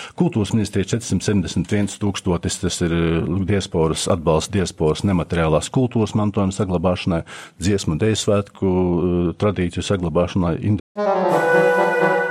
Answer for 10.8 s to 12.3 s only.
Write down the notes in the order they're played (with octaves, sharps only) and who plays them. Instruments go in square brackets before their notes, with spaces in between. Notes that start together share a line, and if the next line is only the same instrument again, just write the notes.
[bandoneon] G#3
G3
F#3
F3
[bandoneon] D3 E3 [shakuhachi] B4
[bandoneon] E3 F#3
F3 G3
E3 F#3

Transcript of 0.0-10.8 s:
Kultūras ministrija 471 tūkstotis, tas ir eh, diasporas atbalsts diasporas nemateriālās kultūras mantojuma saglabāšanai, dziesmu un dejasvētku eh, tradīciju saglabāšanai,